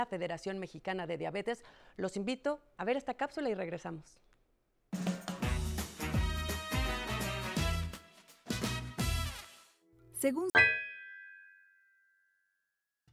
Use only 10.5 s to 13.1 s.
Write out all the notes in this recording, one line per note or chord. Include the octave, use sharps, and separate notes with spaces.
G6 G#6 B6 D#7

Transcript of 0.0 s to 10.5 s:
Federación Mexicana de Diabetes, los invito a ver esta cápsula y regresamos. Según